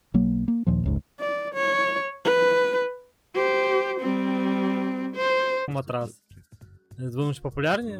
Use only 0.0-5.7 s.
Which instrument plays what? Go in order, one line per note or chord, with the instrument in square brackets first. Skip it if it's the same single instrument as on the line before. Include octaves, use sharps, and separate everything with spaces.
[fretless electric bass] B1 F#3 A#3
A#3
D#2 A#2 F3
F1 C#2 G#2
[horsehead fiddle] D5
C#5
B4
G4 C5
G3 C4
C5